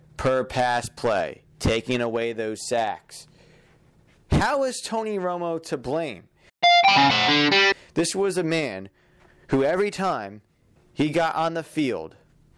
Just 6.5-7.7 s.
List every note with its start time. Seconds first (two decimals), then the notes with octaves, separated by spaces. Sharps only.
6.64 F5
6.85 G5 B5
6.97 C#3
7.10 C5 F#5
7.28 D3
7.52 G3